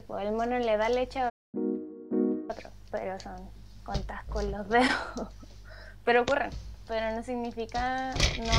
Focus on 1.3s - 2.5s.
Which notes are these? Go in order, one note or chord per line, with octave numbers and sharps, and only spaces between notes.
G#3 B3 D#4 F#4 A#4
G#3 B3 D#4 F#4 A#4